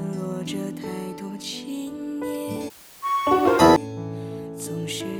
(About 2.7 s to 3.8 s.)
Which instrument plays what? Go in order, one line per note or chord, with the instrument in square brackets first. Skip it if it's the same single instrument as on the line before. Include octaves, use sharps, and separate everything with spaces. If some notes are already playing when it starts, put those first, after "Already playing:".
[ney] C#6
[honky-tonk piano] D4 F#4
[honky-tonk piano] F4 C5 [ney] A#4
[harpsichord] E2 B5 D#6 [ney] E4 [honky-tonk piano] A5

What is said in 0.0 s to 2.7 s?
落着太多情。